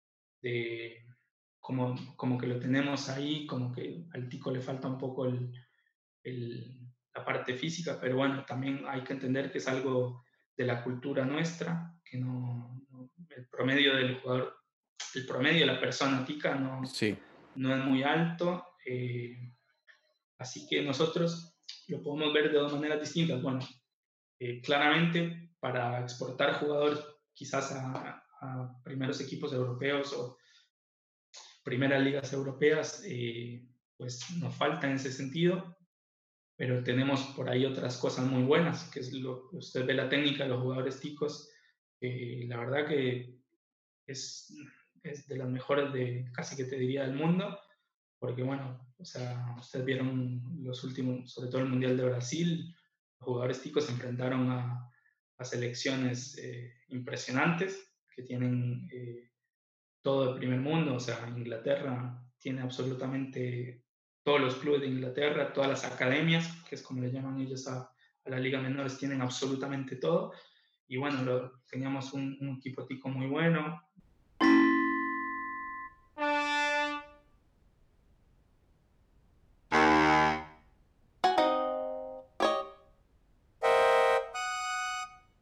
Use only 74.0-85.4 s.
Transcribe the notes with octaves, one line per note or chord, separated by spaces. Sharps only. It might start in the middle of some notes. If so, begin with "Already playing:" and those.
A#3 C#4 E4 C6 A6 B6
D4
D#2
F#4 F#5 G#5
C4 D#4 D#5 F#5
G4 C#5 D#5
A#4 C5 D#5 E5 F#5 G5
F#5 D#6 F#6